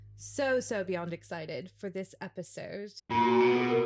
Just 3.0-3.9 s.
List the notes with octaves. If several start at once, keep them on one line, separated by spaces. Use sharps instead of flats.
A#2 F4
F#4
B2
G#4
A#4